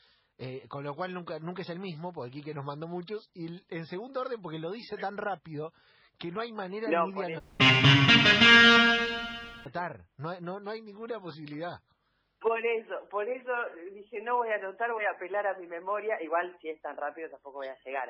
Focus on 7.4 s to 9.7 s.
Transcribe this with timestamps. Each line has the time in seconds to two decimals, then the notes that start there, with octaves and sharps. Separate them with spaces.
7.61 C3
7.84 C#3
8.09 A#3
8.25 G#3
8.41 A#3